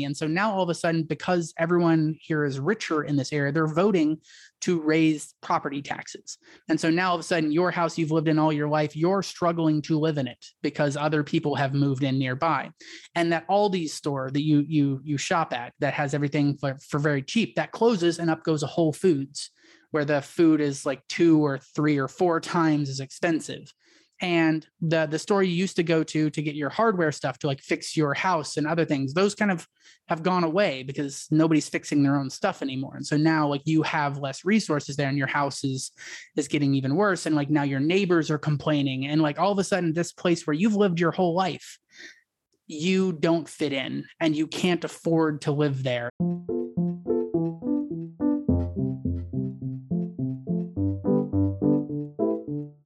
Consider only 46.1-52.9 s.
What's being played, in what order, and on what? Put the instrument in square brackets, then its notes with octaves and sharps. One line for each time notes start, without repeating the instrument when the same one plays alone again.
[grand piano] F3
B3 F4 A4
F3
B3 F4 A4
E3
B3 D4
E3
B3 D4
F2
C3 G3
F2
C3 G3
C3
F3 A3
C3
F3 A3
G2
D3 G3 B3 D4
G2
D3 G3 B3 D4
D3
A3 E4 G4 B4
D3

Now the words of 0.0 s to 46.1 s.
And so now all of a sudden, because everyone here is richer in this area, they're voting to raise property taxes. And so now all of a sudden, your house you've lived in all your life, you're struggling to live in it because other people have moved in nearby. And that Aldi store that you you you shop at that has everything for, for very cheap, that closes and up goes a Whole Foods where the food is like two or three or four times as expensive and the the store you used to go to to get your hardware stuff to like fix your house and other things those kind of have gone away because nobody's fixing their own stuff anymore. And so now like you have less resources there and your house is is getting even worse. And like now your neighbors are complaining. And like all of a sudden this place where you've lived your whole life you don't fit in and you can't afford to live there.